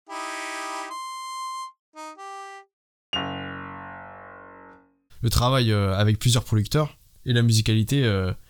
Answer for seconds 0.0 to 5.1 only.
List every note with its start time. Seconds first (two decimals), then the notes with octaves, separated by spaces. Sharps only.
0.09 D#4 E4 G4
0.90 C6
1.96 D#4
2.18 G4
3.13 F#1 F7